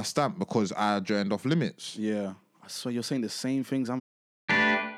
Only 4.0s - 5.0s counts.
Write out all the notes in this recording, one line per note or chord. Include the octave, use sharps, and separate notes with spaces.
A3 D4 G4 B4